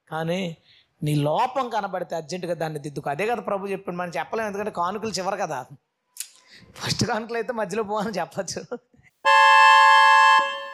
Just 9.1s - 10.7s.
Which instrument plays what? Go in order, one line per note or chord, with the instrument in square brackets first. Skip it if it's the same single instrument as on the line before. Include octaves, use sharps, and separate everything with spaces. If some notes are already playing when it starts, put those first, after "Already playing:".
[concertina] C#5 A5 C6